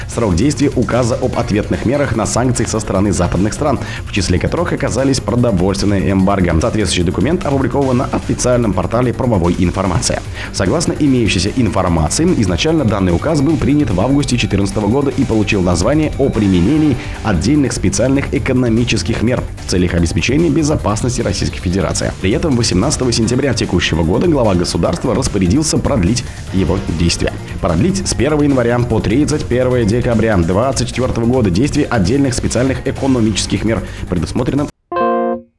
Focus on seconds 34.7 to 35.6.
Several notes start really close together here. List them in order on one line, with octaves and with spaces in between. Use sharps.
F4 C5 A#3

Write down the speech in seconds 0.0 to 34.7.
срок действия указа об ответных мерах на санкции со стороны западных стран, в числе которых оказались продовольственное эмбарго. Соответствующий документ опубликован на официальном портале правовой информации. Согласно имеющейся информации, изначально данный указ был принят в августе 2014 года и получил название о применении отдельных специальных экономических мер в целях обеспечения безопасности Российской Федерации. При этом 18 сентября текущего года глава государства распорядился продлить его действия. Продлить с 1 января по 31 декабря 2024 года действие отдельных специальных экономических мер, предусмотренным